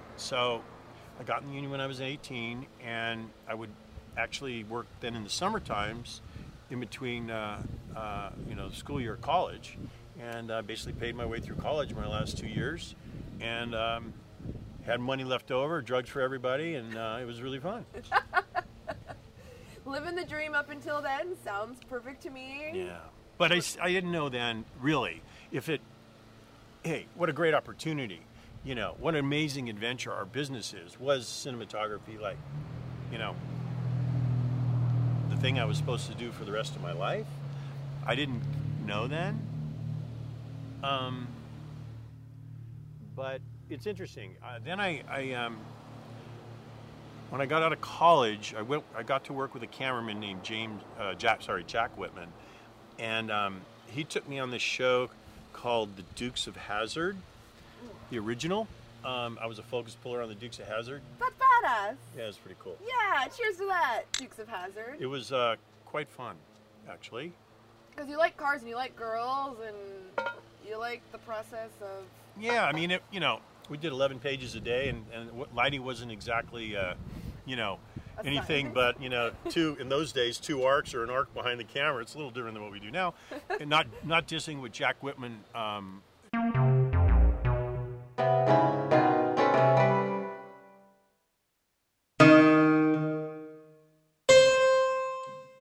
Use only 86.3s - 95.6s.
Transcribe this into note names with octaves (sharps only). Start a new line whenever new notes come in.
A#3
C3
F2
A#1
B2
C3 B3
G#2 C#3 C#4 E4
B2 D#3 B3 F4
C4 C#4 A4 B4
C3 C#4
G3 B4
D#3
C5